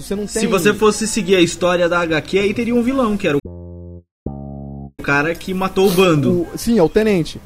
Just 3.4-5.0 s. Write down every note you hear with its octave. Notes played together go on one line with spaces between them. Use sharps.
F2
C#2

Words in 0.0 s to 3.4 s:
Você não tem. Se você fosse seguir a história da HQ, aí teria um vilão, que era o